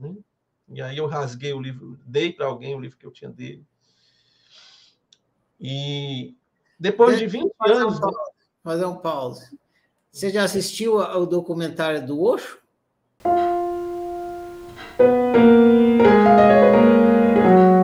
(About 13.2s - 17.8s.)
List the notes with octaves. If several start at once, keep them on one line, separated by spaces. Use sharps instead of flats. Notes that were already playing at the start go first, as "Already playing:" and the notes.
F4 F5
B3 B4
A#3 A#4
A#4
G#3 G#4
F5
D#5
C#5
B4
A#3 A#4
G#4
F#3 F#4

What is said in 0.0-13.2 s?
Né? E aí eu rasguei o livro, dei para alguém o livro que eu tinha dele. E depois de 20 anos. Fazer um pause. Você já assistiu ao documentário do Osho?